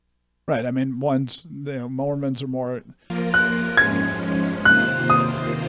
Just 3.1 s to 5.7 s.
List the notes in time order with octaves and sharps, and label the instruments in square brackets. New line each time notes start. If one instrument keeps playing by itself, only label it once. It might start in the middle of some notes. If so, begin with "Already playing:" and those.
Already playing: [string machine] F3 A#3 F4 A#4
[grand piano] F#6
[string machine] G#2 F3 G#3 C#4 [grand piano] G#6
[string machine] C3 D#3 A#3 F4 C5 [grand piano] F#6
[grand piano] D#6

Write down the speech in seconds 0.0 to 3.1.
Right. I mean, one's you know, Mormons are more